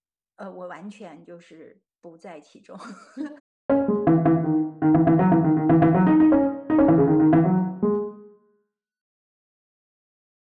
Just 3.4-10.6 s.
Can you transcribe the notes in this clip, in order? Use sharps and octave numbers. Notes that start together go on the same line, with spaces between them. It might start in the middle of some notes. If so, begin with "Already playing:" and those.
C#4
G#3
E3
E3
D#3
D#3
E3
E3
F#3
E3
D#3
D#3
E3
E3
F#3
D#4
D#4
C#4
D#4
C#4
E3
C#3
D#3
D#3
E3
F#3
G#3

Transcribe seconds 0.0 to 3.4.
呃，我完全就是不在其中，